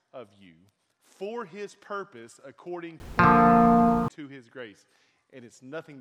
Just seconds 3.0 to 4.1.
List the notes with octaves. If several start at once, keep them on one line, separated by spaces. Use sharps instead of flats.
D3 F3 A#3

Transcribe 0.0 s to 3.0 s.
of you for his purpose according